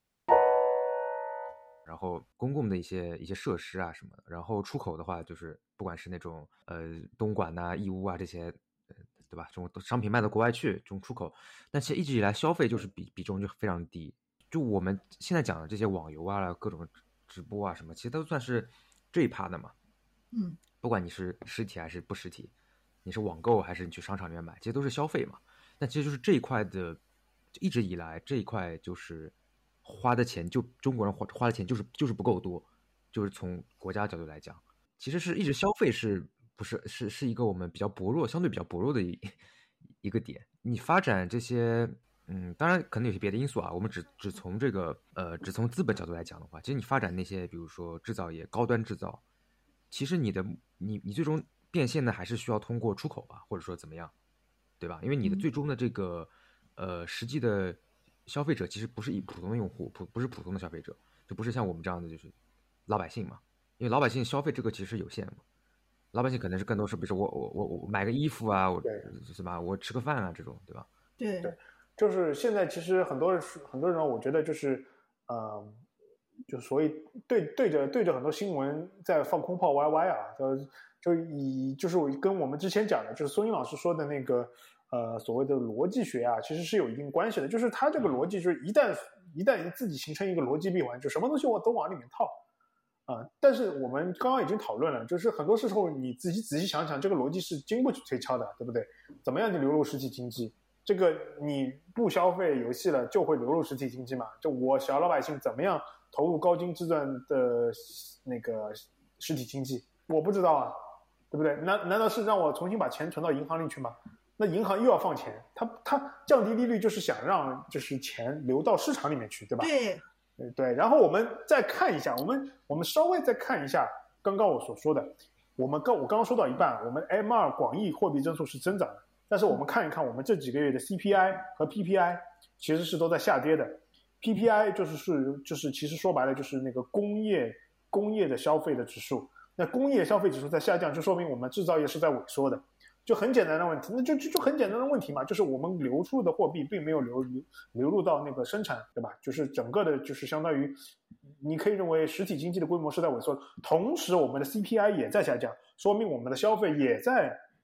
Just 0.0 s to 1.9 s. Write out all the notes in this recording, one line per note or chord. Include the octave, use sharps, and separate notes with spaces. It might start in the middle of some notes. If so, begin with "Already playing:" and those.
B4 C#5 D#5 F#5 A5 A#5